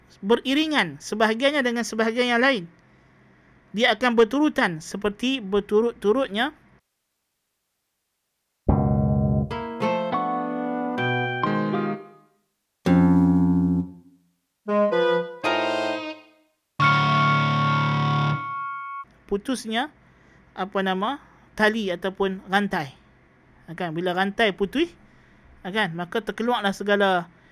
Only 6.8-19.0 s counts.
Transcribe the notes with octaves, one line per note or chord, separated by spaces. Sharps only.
C#2 F#2 B2
A#3 E4
F3 A3 A4 C5
B3 D4 F#5 C#6
B2 G5
D#3 G#3 C5 C6
F4 G4 F5 D#6
F2 C#4
G#3
F3 B4
A2 D#4 F4 G#4 A#4 C5
A2 D3 C#6 F6 C#7